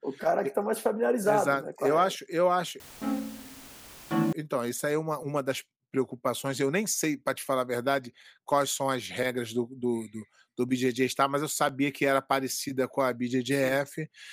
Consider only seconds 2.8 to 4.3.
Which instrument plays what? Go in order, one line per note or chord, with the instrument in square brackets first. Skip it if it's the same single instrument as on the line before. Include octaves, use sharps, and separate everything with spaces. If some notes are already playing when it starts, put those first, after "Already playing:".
[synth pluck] A3 C4 C#4
[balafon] D#3 E3 A3 [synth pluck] B3 D4 E4